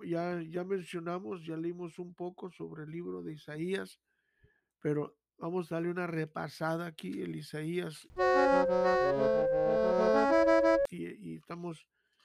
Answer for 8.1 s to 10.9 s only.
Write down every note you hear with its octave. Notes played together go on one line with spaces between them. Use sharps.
F#4 C5 C#5
C#4
F#3
F#3
F#4
C#3
C#5
A3 C5 C#5
D#3
D#3
A3
F#3
A3
C5
C#4 C#5
E4
E4
E4